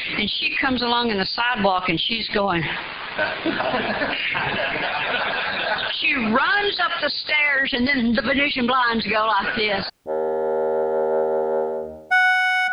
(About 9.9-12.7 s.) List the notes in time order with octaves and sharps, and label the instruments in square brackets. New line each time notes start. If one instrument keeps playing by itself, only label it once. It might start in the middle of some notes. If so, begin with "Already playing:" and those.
[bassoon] D#2
[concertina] F#5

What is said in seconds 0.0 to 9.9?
and she comes along in the sidewalk, and she's going. she runs up the stairs, and then the Venetian blinds go like this.